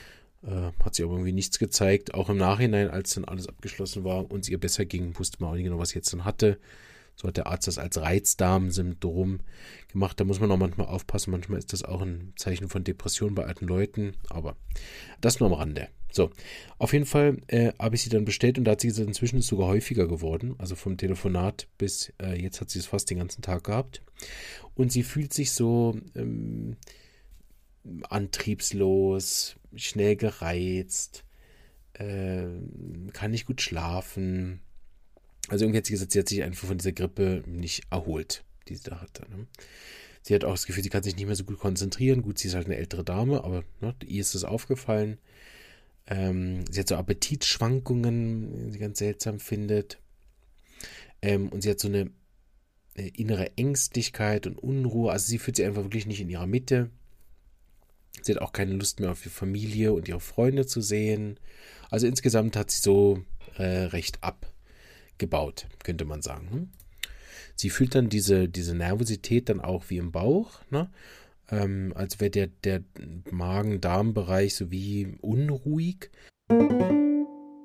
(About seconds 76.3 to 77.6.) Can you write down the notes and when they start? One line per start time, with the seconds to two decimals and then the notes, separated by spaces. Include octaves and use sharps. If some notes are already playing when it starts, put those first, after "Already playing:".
76.50 A#3
76.60 D4
76.70 B3
76.80 F#3
76.90 D4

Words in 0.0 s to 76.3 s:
Äh, hat sich aber irgendwie nichts gezeigt. Auch im Nachhinein, als dann alles abgeschlossen war und es ihr besser ging, wusste man auch nicht genau, was sie jetzt dann hatte. So hat der Arzt das als Reizdarmsyndrom gemacht. Da muss man auch manchmal aufpassen. Manchmal ist das auch ein Zeichen von Depression bei alten Leuten. Aber das nur am Rande. So, auf jeden Fall äh, habe ich sie dann bestellt und da hat sie gesagt, inzwischen ist sogar häufiger geworden. Also vom Telefonat bis äh, jetzt hat sie es fast den ganzen Tag gehabt. Und sie fühlt sich so ähm, antriebslos, schnell gereizt, äh, kann nicht gut schlafen also irgendwie hat sie gesagt, sie hat sich einfach von dieser Grippe nicht erholt, die sie da hatte. Ne? Sie hat auch das Gefühl, sie kann sich nicht mehr so gut konzentrieren. Gut, sie ist halt eine ältere Dame, aber ne, ihr ist das aufgefallen. Ähm, sie hat so Appetitschwankungen, die sie ganz seltsam findet. Ähm, und sie hat so eine äh, innere Ängstlichkeit und Unruhe. Also sie fühlt sich einfach wirklich nicht in ihrer Mitte. Sie hat auch keine Lust mehr auf ihre Familie und ihre Freunde zu sehen. Also insgesamt hat sie so äh, recht ab gebaut, könnte man sagen. Hm? Sie fühlt dann diese, diese Nervosität dann auch wie im Bauch, ne? ähm, als wäre der, der Magen-Darm-Bereich so wie unruhig